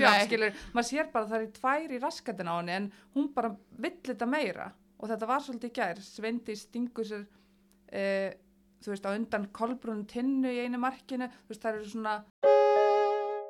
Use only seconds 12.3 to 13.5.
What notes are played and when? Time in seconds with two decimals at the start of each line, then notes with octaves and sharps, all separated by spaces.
12.44 G#4 C#5
12.76 D#5